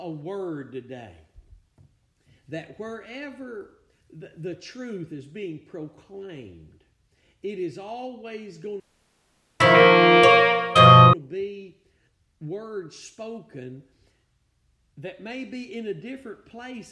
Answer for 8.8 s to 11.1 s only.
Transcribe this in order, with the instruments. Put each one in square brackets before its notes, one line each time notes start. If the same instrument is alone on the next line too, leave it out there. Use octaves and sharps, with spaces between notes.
[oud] D#3 F3 [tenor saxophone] E4
[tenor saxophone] A#3
[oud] C#5
[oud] G2 B2 F3 [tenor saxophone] D#5